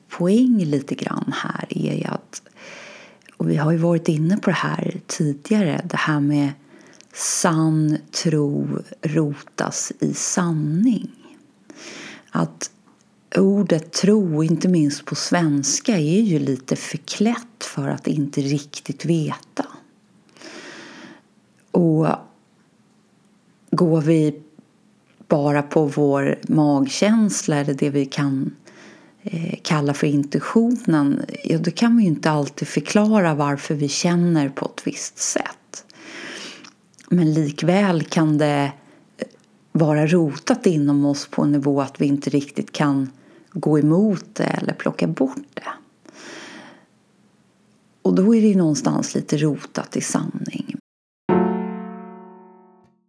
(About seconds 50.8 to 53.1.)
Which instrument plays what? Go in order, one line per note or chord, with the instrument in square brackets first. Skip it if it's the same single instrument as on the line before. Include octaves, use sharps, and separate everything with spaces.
[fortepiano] F#3 A3 F4